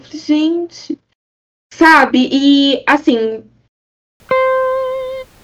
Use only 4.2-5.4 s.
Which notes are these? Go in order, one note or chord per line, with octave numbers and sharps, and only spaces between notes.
C5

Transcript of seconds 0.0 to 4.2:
falei, gente. Sabe? E assim.